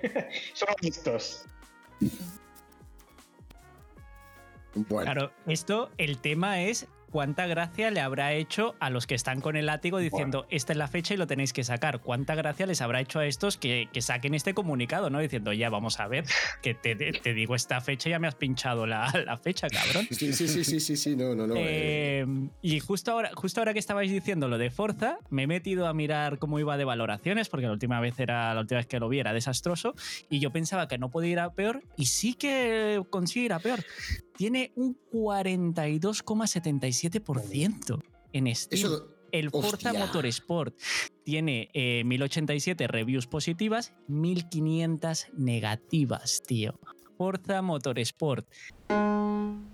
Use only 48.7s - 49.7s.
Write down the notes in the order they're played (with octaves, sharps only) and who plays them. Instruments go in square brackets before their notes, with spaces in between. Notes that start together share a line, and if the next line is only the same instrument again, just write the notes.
[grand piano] G#3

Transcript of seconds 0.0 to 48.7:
Son honestos. Bueno, Claro, esto, el tema es cuánta gracia le habrá hecho a los que están con el látigo diciendo esta es la fecha y lo tenéis que sacar. Cuánta gracia les habrá hecho a estos que, que saquen este comunicado, ¿no? Diciendo, ya vamos a ver, que te, te- digo esta fecha y ya me has pinchado la, la fecha, cabrón. sí, sí, sí, sí, sí, sí, no, no, no. eh, Eh, y justo ahora, justo ahora que estabais diciendo lo de Forza, me he metido a mirar cómo iba de valoraciones, porque la última vez era la última vez que lo vi era desastroso, y yo pensaba que no podía ir a peor, y sí que consigue ir a peor. Tiene un 42,77% en Steam. Eso, El Forza Hostia. Motorsport tiene eh, 1087 reviews positivas, 1500 negativas, tío. Forza Motorsport.